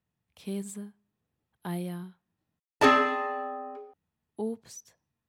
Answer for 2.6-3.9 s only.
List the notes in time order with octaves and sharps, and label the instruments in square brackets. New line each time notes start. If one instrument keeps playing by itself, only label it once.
[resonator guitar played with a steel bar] C4 G#4 D5 A5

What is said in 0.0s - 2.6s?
Käse, Eier,